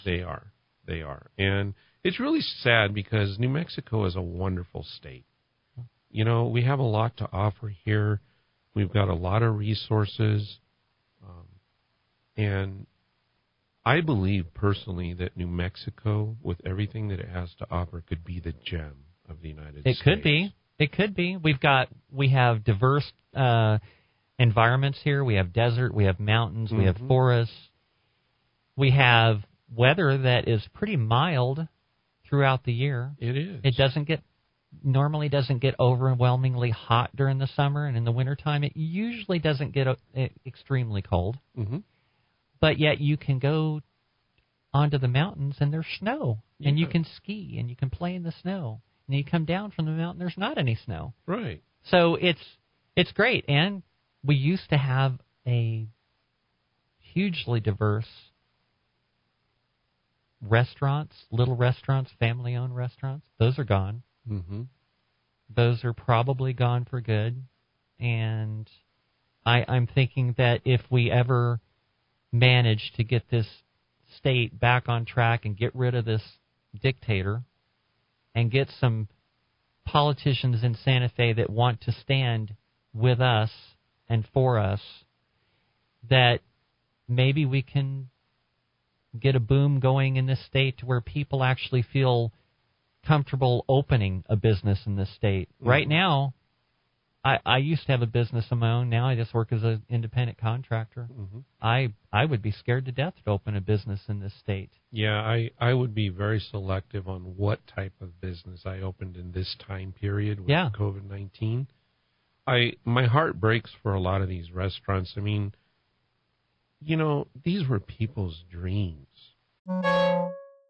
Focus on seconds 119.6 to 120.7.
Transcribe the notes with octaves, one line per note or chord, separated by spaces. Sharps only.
F#3
F3 C#5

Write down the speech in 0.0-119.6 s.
they are. They are, and it's really sad because New Mexico is a wonderful state. You know, we have a lot to offer here. We've got a lot of resources, um, and I believe personally that New Mexico, with everything that it has to offer, could be the gem of the United It States. It could be. It could be. We've got we have diverse uh, environments here. We have desert. We have mountains. We have Mhm. forests. We have weather that is pretty mild throughout the year. It is. It doesn't get normally doesn't get overwhelmingly hot during the summer, and in the wintertime it usually doesn't get uh, extremely cold. hmm But yet you can go onto the mountains and there's snow, and you can ski and you can play in the snow. And you come down from the mountain, there's not any snow. Right. So it's it's great, and we used to have a hugely diverse restaurants, little restaurants, family-owned restaurants. Those are gone. hmm Those are probably gone for good, and I, I'm thinking that if we ever manage to get this state back on track and get rid of this dictator and get some politicians in Santa Fe that want to stand with us and for us, that maybe we can get a boom going in this state to where people actually feel comfortable opening a business in this state. Right Mhm. now, I, I used to have a business of my own. Now I just work as an independent contractor. hmm I I would be scared to death to open a business in this state. Yeah, I, I would be very selective on what type of business I opened in this time period with Yeah. COVID nineteen. I my heart breaks for a lot of these restaurants. I mean, you know, these were people's dreams,